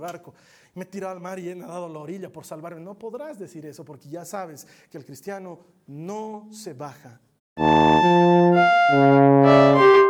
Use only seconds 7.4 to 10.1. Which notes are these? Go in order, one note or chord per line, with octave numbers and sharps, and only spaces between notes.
D#2 A5
F3
F5
C#3
D5 E5
G4 C6